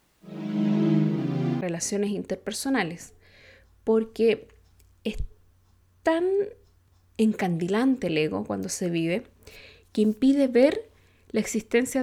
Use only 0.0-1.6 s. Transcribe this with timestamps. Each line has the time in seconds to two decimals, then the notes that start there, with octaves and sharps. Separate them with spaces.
0.19 D#3 F#3 G#3 D#4 E4
0.96 C#3 E3 B3 F4 G4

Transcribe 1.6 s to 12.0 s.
relaciones interpersonales, porque es tan encandilante el ego cuando se vive que impide ver la existencia